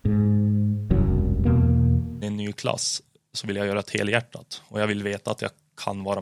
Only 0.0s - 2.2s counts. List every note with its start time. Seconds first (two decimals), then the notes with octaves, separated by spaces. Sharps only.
0.05 G#2
0.91 E1 C2 F#2 F#3
1.45 E2 B2 A#3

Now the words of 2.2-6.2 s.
i en ny klass så vill jag göra det helhjärtat och jag vill veta att jag kan vara